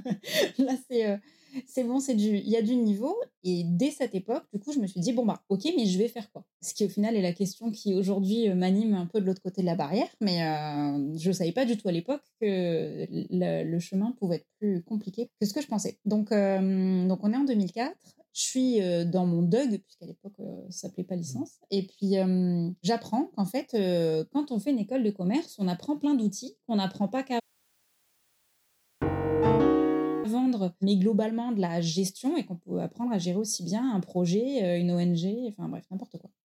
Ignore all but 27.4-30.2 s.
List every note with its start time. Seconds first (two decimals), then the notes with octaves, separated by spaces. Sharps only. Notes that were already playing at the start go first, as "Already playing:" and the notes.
29.02 F#1 D#3
29.42 C#2 A3 A5
29.59 C#4 D#4 F#4